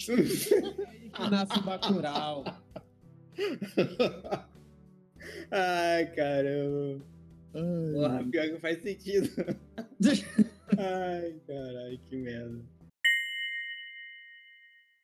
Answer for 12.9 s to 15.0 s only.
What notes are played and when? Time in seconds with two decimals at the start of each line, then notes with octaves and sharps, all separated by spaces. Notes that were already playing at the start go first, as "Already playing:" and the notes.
13.04 A#6 C7 F#7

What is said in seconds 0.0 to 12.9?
quem nasce Bacurau. Ai, caramba. Ai, Porra, pior que faz sentido. Ai, caralho, que merda.